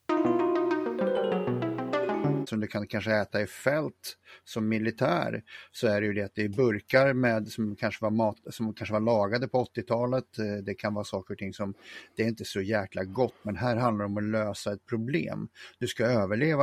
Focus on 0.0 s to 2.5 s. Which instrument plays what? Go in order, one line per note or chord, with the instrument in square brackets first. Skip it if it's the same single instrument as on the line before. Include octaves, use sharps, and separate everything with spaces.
[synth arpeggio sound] D#4 [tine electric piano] F4
[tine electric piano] E4
[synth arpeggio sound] B2 [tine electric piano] F4
[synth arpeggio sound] D#4 [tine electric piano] F#4
[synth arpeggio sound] D#4
D#4
A#3
[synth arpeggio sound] G3 [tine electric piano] C5
[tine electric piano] B4
[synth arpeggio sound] G3 [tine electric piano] A#4
[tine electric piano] A4
[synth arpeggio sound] F#3 [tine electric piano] G#4
[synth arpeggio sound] B2
E4
C4
[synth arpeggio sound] D4 [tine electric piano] G4
[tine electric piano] F#4
[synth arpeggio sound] G#3
[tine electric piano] E4
[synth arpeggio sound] D3 [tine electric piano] C#4